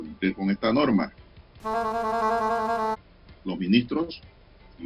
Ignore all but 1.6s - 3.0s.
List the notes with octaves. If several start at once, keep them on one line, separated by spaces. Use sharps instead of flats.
A3
A#3
A3
A#3
A3
A#3
A3
A#3
A3
A#3
A3
A#3
A3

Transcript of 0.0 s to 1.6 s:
a cumplir con esta norma